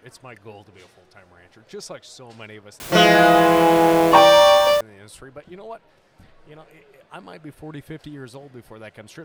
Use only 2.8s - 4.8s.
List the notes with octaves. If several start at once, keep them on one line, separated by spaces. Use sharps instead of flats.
E3 F3 G#3
D5 G5 A#5 C#6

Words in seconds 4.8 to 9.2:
in the industry. But you know what? You know, I- I might be 40, 50 years old before that comes true.